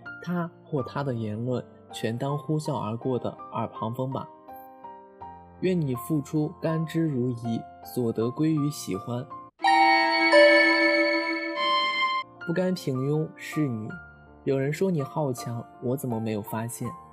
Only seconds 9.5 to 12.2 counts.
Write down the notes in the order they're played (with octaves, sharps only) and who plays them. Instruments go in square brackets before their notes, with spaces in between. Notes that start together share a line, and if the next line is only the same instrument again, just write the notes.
[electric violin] E4 C#7 [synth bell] G5 A#5 A#6
[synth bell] D5 B5 A6
[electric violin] C6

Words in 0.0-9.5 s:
他或他的言论全当呼啸而过的耳旁风吧。愿你付出甘之如饴，所得归于喜欢，